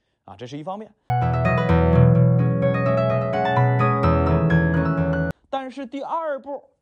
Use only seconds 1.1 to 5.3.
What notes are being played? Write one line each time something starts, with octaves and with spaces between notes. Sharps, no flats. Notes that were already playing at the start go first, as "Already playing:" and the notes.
Already playing: B2 F#5 G#5
E2 E5
E5
B2 F#3 D#5
B4
E2
B2 F#3
B2
G#3 C#4
B2 C#5
D#5
G#3 C#4 E5
E5
B2 D#5
E5
G#3 C#4 F#5
A5
B2 B5
G#3 C#4 D#6
E2 E6
D#3 A3 C#4 E6
E2 G#6
D#3 A3 C#4 F#6
E6
E2
F#6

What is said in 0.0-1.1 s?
啊，这是一方面。